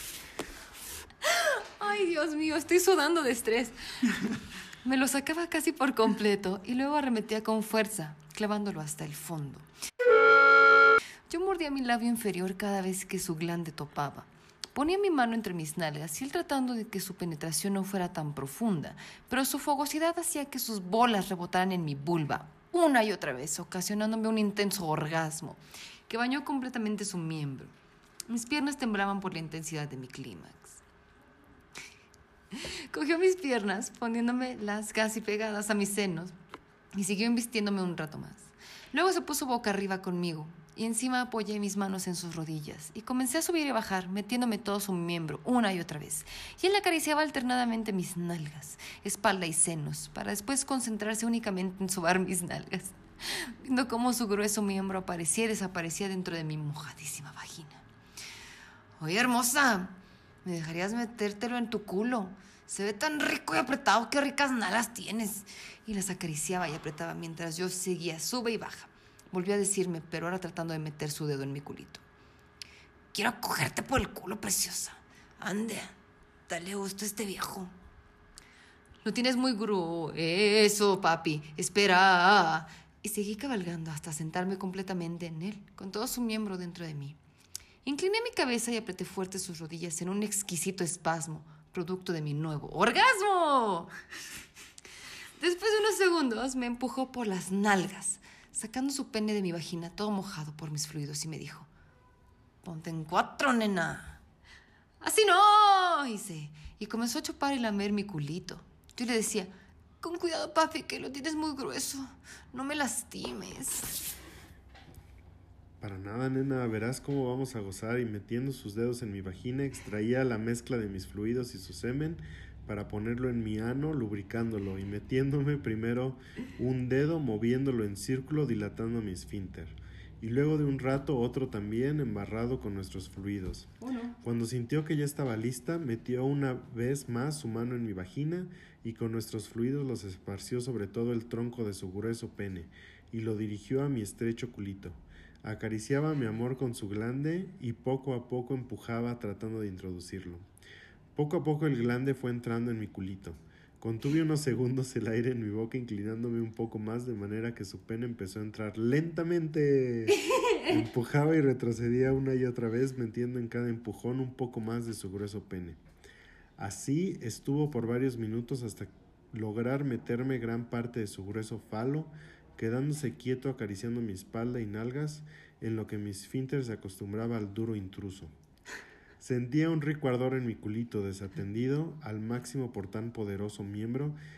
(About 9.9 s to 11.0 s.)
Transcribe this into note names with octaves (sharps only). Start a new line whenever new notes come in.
B4
C#4 A4